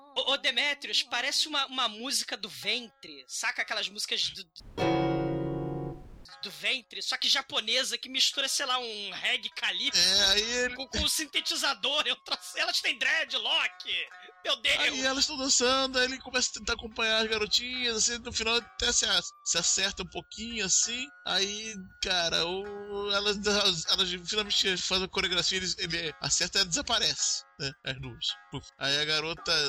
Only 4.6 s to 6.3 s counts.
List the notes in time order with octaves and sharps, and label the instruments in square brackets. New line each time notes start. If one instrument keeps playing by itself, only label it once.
[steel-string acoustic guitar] C#3 E3 F3 F#4 A#4